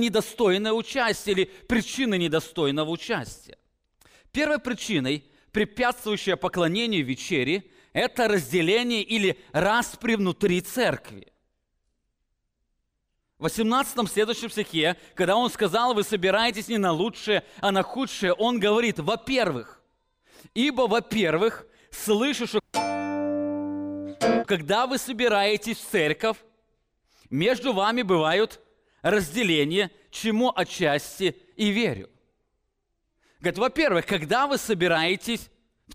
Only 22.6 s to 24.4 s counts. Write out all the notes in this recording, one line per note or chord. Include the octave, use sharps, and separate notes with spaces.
G2 D4 A5
C#3 F3 A3 A#3 C4 D#4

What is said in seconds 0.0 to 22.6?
недостойное участие или причины недостойного участия. Первой причиной, препятствующей поклонению вечери, это разделение или распри внутри церкви. В 18 следующем стихе, когда он сказал, вы собираетесь не на лучшее, а на худшее, он говорит, во-первых, ибо, во-первых, слышу, что